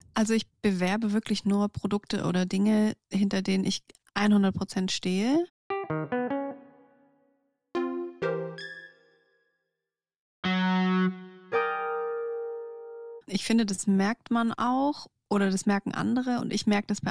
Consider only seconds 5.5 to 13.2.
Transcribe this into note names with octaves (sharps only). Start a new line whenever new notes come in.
G4
D#3
B3
C#4
C4 F4
E3 G4 A#4 C5
G#6 A6
F#3
G#4 A#4 D5 G5 D#6 F6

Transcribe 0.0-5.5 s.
Also ich bewerbe wirklich nur Produkte oder Dinge, hinter denen ich 100 Prozent stehe.